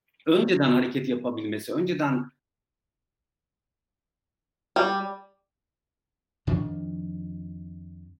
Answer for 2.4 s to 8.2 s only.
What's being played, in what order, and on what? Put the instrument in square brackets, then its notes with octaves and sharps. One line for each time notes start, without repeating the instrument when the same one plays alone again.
[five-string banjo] G3
[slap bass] F2 D#3 F3 D4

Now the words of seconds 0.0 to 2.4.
önceden hareket yapabilmesi, önceden